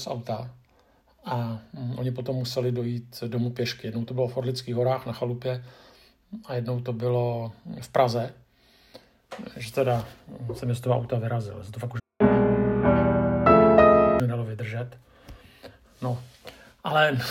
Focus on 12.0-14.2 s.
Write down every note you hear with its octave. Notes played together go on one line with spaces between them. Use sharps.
C2 B2 G#3
E2 B2 G3
D2 C#3 F3 A3 E5 E6
D#5 D#6